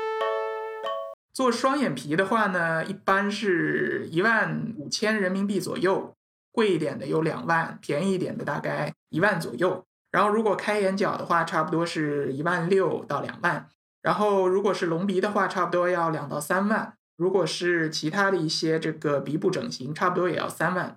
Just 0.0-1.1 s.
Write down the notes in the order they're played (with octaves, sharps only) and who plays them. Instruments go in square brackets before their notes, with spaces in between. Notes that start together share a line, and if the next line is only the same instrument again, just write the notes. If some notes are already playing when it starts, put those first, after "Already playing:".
Already playing: [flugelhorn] A4
[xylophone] C#5 E5 C#6
C#5 E5 C#6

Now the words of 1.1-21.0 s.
做双眼皮的话呢，一般是一万五千人民币左右，贵一点的有两万，便宜一点的大概一万左右。然后如果开眼角的话，差不多是一万六到两万。然后如果是隆鼻的话，差不多要两到三万。如果是其他的一些这个鼻部整形，差不多也要三万。